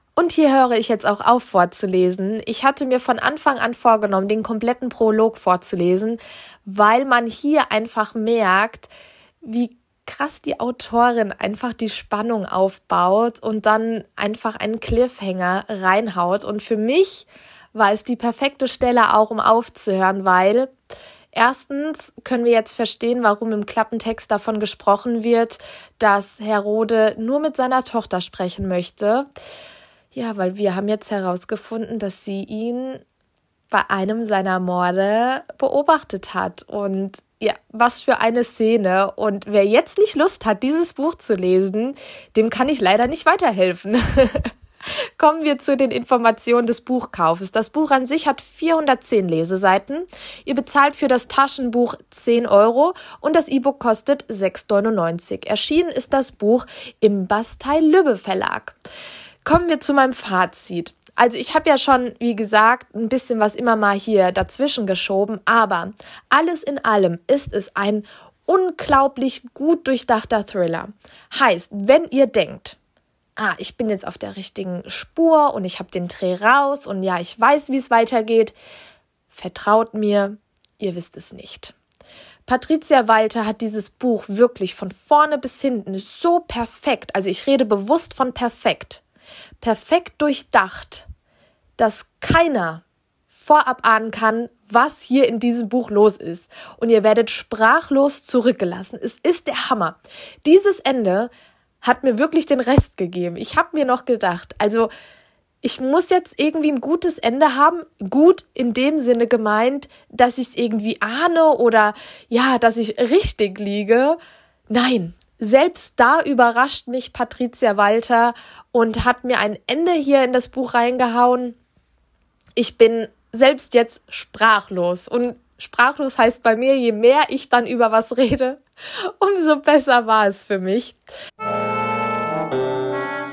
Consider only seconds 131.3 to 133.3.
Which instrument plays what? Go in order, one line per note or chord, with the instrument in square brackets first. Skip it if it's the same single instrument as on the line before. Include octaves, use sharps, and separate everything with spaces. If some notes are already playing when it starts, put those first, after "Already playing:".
[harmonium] A#2 F3 G#3 [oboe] A4
[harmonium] D#3 E3 G#3
[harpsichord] C3 [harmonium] D4
[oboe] C#4